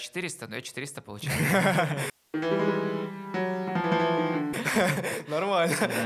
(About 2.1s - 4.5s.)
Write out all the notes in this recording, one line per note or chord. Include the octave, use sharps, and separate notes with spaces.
D#3
E3
G3
G#3
G3
F#3
F#3
F3
E3
F3
E3
D#3
D3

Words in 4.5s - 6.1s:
Нормально.